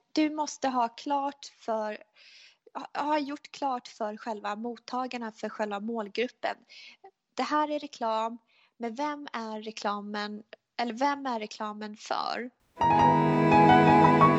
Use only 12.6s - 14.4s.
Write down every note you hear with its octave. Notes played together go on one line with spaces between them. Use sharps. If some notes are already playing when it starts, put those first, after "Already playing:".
D#3 G#3 B3 E4 A#5
G#5
A#5
G#5
F#5
G#5
B5
C#6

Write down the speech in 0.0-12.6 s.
Du måste ha klart för har gjort klart för själva mottagarna, för själva målgruppen. Det här är reklam, men vem är reklamen eller vem är reklamen för?